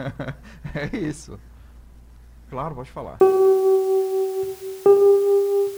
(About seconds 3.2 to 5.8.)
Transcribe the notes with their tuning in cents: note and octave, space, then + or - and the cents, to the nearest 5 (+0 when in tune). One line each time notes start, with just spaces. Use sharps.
G4 -45
G4 +35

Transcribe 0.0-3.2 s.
é isso. Claro, pode falar.